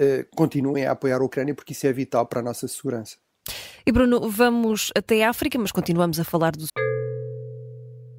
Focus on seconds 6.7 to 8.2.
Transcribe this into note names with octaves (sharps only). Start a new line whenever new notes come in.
B2 A4 C5 G#6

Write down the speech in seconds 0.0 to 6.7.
uh, continuem a apoiar a Ucrânia porque isso é vital para a nossa segurança. E Bruno, vamos até a África, mas continuamos a falar dos